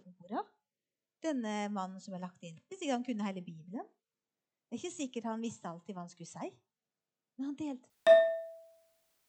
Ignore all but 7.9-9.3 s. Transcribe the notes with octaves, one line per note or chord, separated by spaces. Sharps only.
E5